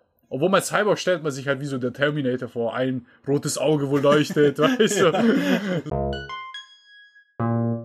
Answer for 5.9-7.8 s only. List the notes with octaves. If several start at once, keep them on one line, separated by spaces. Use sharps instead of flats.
C#2
F#6
C6
G#6
A#2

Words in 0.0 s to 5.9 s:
Obwohl man Cyborg stellt man sich halt wie so der Terminator vor, ein rotes Auge, wo leuchtet, weißt du.